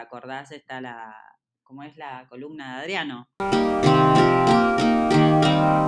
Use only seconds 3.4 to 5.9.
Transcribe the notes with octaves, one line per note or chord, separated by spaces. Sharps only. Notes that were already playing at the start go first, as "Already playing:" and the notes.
Already playing: G3 A#4
A#3 D#4 G4
C3 D#3 C4 G4
F3 C4 G4 A#4
A#3 G4 A#4
A#3 D#4 A#4
D#3 A#3 G4
G3 C4 D#4 A#4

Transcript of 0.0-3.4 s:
acordás, está la, ¿cómo es la columna de Adriano?